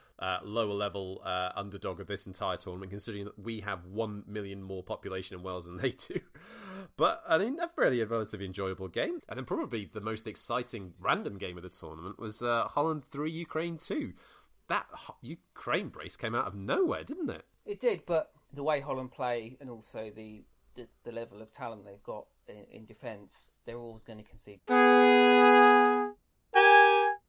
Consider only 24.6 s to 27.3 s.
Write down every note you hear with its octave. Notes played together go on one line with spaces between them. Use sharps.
B3 G#4
G4 A#4 G5 G#5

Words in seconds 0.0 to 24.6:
uh, lower level uh, underdog of this entire tournament, considering that we have 1 million more population in Wales than they do. But, I mean, a really a relatively enjoyable game. And then, probably the most exciting random game of the tournament was uh, Holland 3 Ukraine 2. That Ukraine brace came out of nowhere, didn't it? It did, but the way Holland play and also the, the, the level of talent they've got in, in defence, they're always going to concede